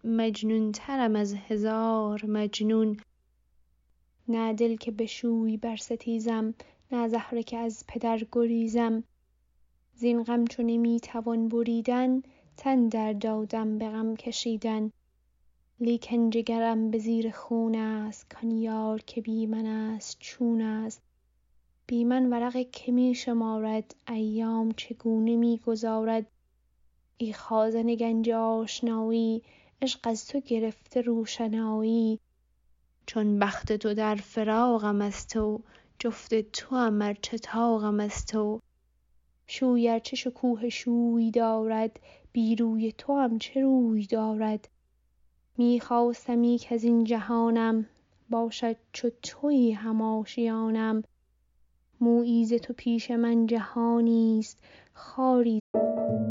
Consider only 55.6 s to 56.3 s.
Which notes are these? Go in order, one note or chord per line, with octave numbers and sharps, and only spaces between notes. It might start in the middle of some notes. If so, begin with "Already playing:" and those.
A#3 D5 E5
D5 E5
A2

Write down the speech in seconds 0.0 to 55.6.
مجنون ترم از هزار مجنون. نه دل که به شوی برستیزم نه زهره که از پدر گریزم. زین غم چو نمی‌توان بریدن تن در دادم به غم کشیدن لیکن جگرم به زیر خون است کان یار که بی من است چون است. بی من ورق که می شمارد ایام چگونه می گذارد؟ ای خازن گنج آشنایی عشق از تو گرفته روشنایی. چون بخت تو در فراقم از تو جفت توام ار چه طاقم از تو. شوی ار چه شکوه شوی دارد بی روی توام چه روی دارد؟ می خواستمی کز این جهانم باشد چو تویی هم آشیانم. مویی ز تو پیش من جهانی است خاری